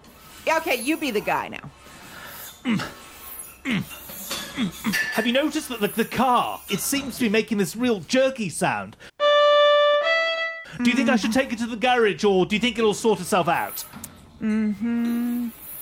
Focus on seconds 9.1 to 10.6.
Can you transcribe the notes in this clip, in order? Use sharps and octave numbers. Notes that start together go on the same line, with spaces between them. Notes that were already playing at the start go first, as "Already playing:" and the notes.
D5
E5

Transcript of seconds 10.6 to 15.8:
Do you think I should mm-hmm. take it to the garage or do you think it'll sort itself out? Mm-hmm.